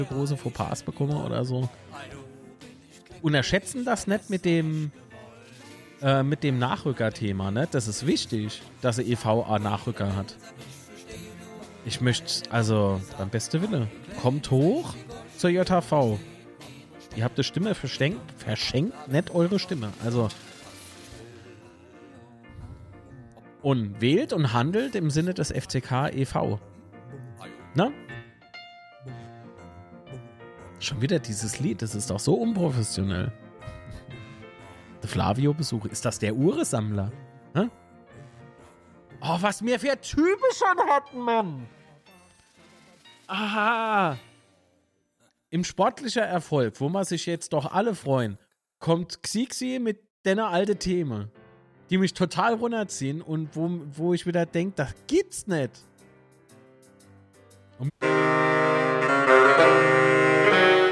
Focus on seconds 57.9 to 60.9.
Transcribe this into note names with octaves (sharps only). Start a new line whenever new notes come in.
C3 D#3
C3
C#3
C3
C#3
E3
C3 D#3
G#3
D#3 F#3